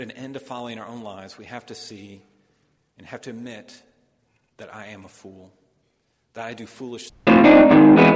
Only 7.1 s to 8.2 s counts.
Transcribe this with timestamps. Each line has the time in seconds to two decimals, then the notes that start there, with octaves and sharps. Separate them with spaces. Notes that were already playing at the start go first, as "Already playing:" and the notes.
7.27 A2 C3 F3
7.44 C#2 C4 D4 D#4
7.71 G#2 C3 D#3
7.96 E3 G#3 B3